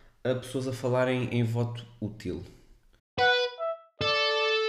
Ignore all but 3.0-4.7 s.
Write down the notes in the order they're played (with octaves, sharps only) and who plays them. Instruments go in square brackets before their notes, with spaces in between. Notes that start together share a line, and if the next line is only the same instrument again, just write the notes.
[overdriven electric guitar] B4 [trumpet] F#5
[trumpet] E5
[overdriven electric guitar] A4 [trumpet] D5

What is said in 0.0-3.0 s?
a pessoas a falarem em voto útil.